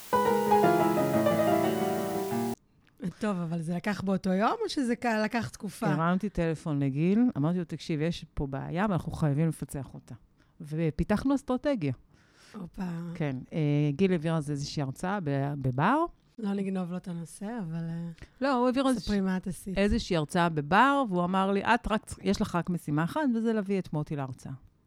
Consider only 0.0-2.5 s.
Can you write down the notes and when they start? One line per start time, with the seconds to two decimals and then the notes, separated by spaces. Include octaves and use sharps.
0.13 G#3 B4 B5
0.25 G#3 A#4 A#5
0.46 G#3 G#4 G#5
0.63 E3 F4 F5
0.80 G#3 E4 E5
0.97 C#3 D#5
1.13 A2 D#5
1.26 E3 D5
1.39 D#5
1.47 G3 E4 E5 F5
1.64 A2 F#4 F#5
1.81 G3
1.97 G3
2.14 G3
2.31 A#2